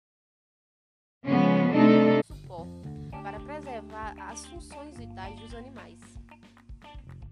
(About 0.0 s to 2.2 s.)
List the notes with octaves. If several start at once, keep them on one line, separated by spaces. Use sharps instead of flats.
C#3 F3 G#3 B3 C#4
C3 A3 D4 D#4 A4